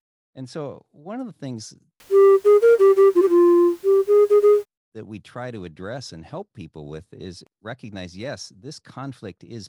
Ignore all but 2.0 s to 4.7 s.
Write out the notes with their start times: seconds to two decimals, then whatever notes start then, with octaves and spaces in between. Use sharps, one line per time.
2.11 G4
2.45 G#4
2.62 A#4
2.79 G4
2.97 G4
3.15 F4
3.22 G4
3.29 F4
3.84 G4
4.08 G#4
4.30 G#4
4.42 G#4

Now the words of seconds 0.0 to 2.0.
And so, one of the things